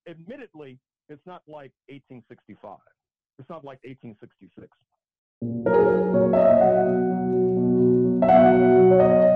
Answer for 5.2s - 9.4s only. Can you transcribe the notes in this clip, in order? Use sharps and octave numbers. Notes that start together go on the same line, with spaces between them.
A#2
F#3 A#4
G#4
A#4
F#3
A#2 C#5
E5
A#2 D#5
F#3 F#5
B2
F#3
F#3
B2
B2
F#3
E5
B2 F#5
F#3
F#3
C#5
B2 D#5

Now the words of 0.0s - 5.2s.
admittedly, it's not like 1865. It's not like 1866.